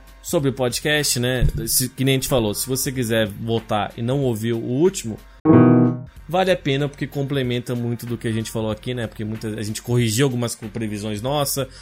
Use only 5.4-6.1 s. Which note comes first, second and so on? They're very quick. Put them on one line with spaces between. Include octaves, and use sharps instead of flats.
D#3 E3 B2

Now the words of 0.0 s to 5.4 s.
sobre o podcast, né? Se, que nem a gente falou, se você quiser voltar e não ouviu o último,